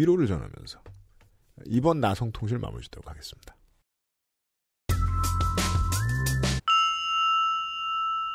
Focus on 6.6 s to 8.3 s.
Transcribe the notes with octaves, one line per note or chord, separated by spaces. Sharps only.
E6 F7